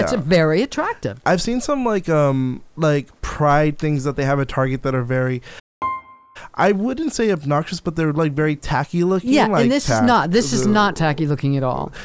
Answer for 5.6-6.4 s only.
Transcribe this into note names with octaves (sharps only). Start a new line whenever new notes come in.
C6